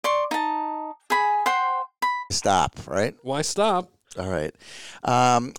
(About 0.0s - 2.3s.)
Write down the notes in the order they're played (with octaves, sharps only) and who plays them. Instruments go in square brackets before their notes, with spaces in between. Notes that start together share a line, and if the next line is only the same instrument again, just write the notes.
[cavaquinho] D5 C6 C#6
D#4 A5
G#4 G#5 B5
C5 F#5 G5 C6
B5